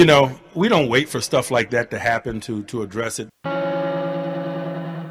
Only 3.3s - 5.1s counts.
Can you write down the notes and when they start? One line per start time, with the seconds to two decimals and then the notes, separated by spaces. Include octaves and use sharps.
3.45 E3 F3 C#4